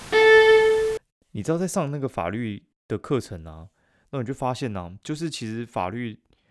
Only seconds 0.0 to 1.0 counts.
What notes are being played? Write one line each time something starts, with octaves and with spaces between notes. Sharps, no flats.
A4